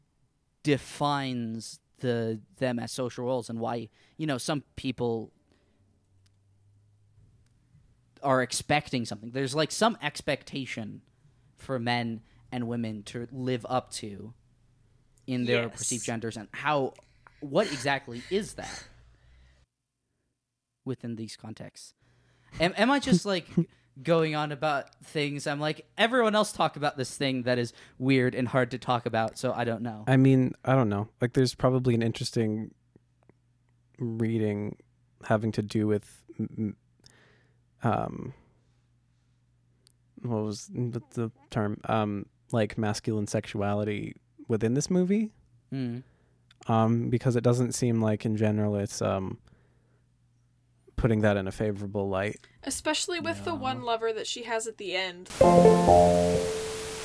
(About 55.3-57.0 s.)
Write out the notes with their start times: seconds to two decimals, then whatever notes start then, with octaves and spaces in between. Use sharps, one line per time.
55.41 F3 A3 C4 C5
55.65 A4
55.88 F2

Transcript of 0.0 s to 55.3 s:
defines the them as social roles and why you know some people are expecting something. There's like some expectation for men and women to live up to in their Yes. perceived genders and how what exactly is that within these contexts am, am i just like going on about things i'm like everyone else talk about this thing that is weird and hard to talk about so i don't know I mean, I don't know. Like, there's probably an interesting reading having to do with, um, what was the the term? Um, like masculine sexuality within this movie. Mm. Um, because it doesn't seem like in general it's um putting that in a favorable light. Especially with the one lover that she has at the end.